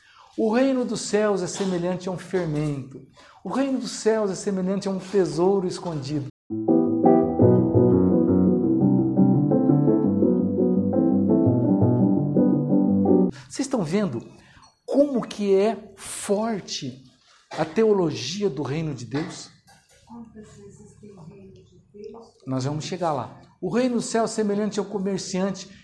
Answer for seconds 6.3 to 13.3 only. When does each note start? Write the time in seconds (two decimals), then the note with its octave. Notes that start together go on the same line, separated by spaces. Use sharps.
6.50 A2
6.67 E3 B3 E4 G4
6.85 A2
7.03 E3 B3 E4 G4
7.21 E2
7.39 B2 F#3 B3
7.57 E2
7.74 B2 F#3 B3
7.91 F#2
8.09 E3 B3 F#4
8.27 F#2
8.45 E3 B3 F#4
8.63 C2
8.80 C3 G3 D4
8.98 C2
9.16 C3 G3 D4
9.33 D3
9.51 A3 C4 E4
9.69 D3
9.87 A3 C4 E4
10.04 G2
10.22 F#3 B3
10.39 G2
10.57 F#3 B3
10.75 G2
10.93 E3 A3 C4
11.11 G2
11.28 E3 A3 C4
11.46 B2
11.64 G3 D4
11.81 B2
11.99 G3 D4
12.16 D3
12.34 G3 B3 D4
12.52 D3
12.69 G3 B3 D4
12.88 G2
13.05 F#3 B3 D4 G4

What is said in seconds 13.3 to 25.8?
Vocês estão vendo como que é forte a teologia do reino de Deus? Nós vamos chegar lá. O reino dos céus é semelhante ao comerciante